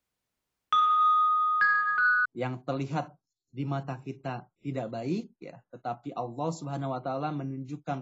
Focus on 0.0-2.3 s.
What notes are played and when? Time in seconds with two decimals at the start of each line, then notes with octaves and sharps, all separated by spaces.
0.73 D#6
1.61 G#6
1.98 F#6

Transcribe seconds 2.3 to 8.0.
yang terlihat di mata kita tidak baik ya. Tetapi Allah Subhanahu wa taala menunjukkan